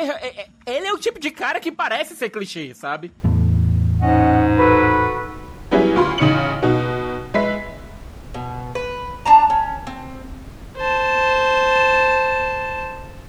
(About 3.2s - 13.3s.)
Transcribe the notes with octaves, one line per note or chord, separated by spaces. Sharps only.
E2 A2
G#2 C#4 D#5 F#5
F#4 A4 B4
F#3 G3 B3 C#4 E4 G#4
D2 F4 B5 C6
A1 C#3 D#4 F6 C#7 F#7
B2 D#4 F#4
G#3 B4 E5 B6
B2
B4
D4 A5 A#5
C#4
C4
C5 A5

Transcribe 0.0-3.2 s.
é- é- Ele é o tipo de cara que parece ser clichê, sabe?